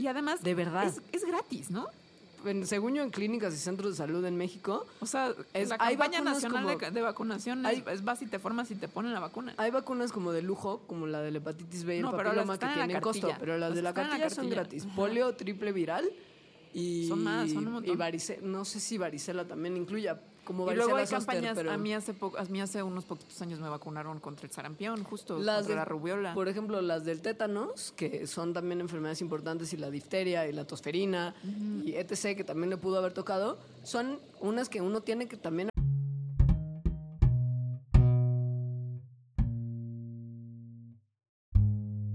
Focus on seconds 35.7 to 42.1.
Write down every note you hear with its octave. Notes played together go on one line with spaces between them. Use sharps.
C#3
C#3
D#3
D#3
B2
B2
A#2
G#2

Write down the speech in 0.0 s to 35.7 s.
Y además, De verdad. es, es gratis, ¿no? En- según yo, en clínicas y centros de salud en México, O sea, Es- la hay campaña vacunas nacional como- de vacunación hay- es, vas y te formas y te ponen la vacuna. hay vacunas como de lujo, como la de la hepatitis B y el No, las papiloma que tienen costo, pero las Las de la cartilla son gratis. Ajá. Polio triple viral y Son más, son un montón. y varicela, no sé si varicela también incluya como Y luego hay campañas, pero a mí hace poco, a mí hace unos poquitos años me vacunaron contra el sarampión, justo las contra del- la rubiola. Por ejemplo, las del tétanos, que son también enfermedades importantes, y la difteria y la tosferina y etc., que también le pudo haber tocado, son unas que uno tiene que también